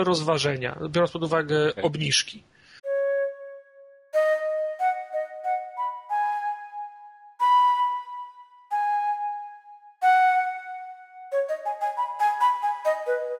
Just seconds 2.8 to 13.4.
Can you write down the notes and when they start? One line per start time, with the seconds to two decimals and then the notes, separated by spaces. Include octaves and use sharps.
2.84 C#5
4.14 D#5
4.80 F#5
5.13 D#5
5.45 F#5
5.78 B5
6.10 G#5
7.40 B5
8.71 G#5
10.02 F#5
11.32 C#5
11.49 D#5
11.66 G#5
11.81 G#5
11.97 B5
12.20 G#5
12.41 B5
12.63 G#5
12.85 D#5
13.07 B4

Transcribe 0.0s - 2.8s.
rozważenia, biorąc pod uwagę okay. obniżki.